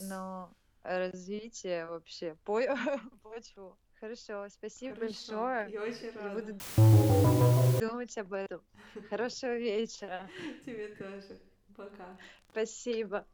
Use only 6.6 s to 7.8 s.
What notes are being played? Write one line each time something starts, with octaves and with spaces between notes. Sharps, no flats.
A2
G#2
G2
B2
B2
C3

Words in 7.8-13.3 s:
думать об этом. Хорошего вечера. Тебе тоже. Пока. Спасибо.